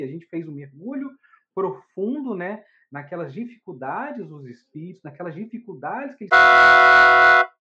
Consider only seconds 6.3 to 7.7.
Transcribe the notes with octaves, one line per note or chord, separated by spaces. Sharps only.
F#4 B4 E5 F5